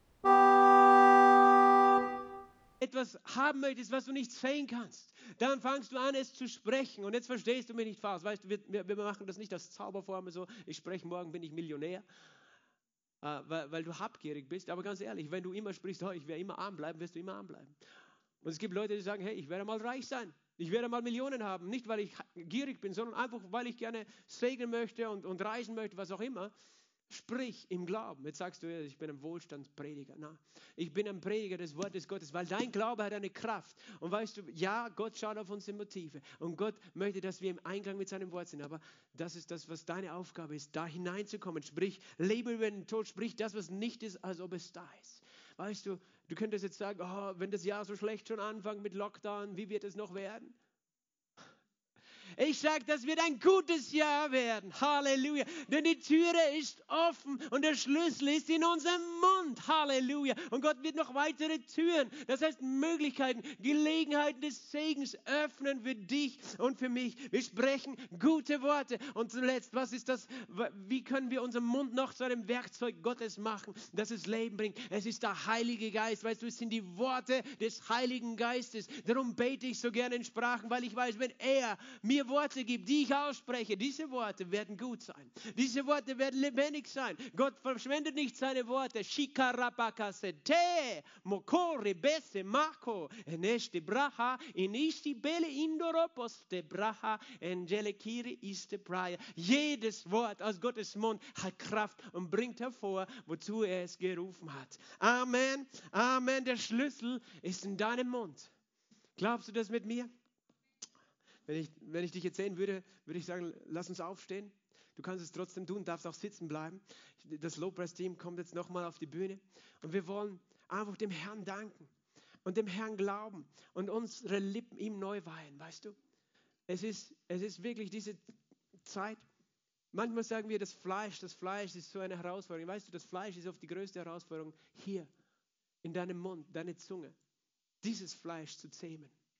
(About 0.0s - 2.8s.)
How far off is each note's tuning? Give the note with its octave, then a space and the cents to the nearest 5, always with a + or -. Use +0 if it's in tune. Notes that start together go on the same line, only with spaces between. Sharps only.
B3 +0 G4 +0